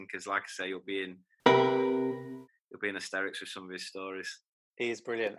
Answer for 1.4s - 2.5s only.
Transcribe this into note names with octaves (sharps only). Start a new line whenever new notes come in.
C3 A#4 B4 B5